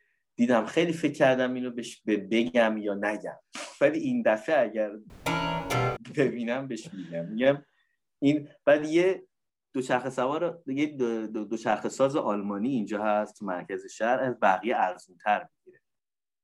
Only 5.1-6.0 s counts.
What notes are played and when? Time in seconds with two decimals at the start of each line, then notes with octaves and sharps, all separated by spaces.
5.26 E3 C#4 D4 A#4
5.70 B2 G3 F4 A4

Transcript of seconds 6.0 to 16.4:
ببینم بهش میگم. میگم این بعد یه دوچرخه سوار یه دوچرخه ساز آلمانی اینجا هست تو مرکز شهر از بقیه ارزون تر می‌گیره.